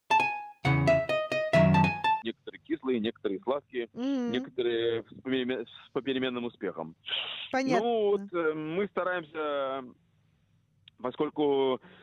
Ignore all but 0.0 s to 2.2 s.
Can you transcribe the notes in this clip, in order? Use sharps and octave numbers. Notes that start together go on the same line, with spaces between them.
A5
G#5
E2 C#3 E3 F#5
E5
D#5
D#5
F#2 D#3 F#3 E5
A5
G#5
A5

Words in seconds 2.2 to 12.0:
Некоторые кислые, некоторые сладкие, М, некоторые с поперемен- с попеременным успехом. Понятно. Ну, вот э, мы стараемся, поскольку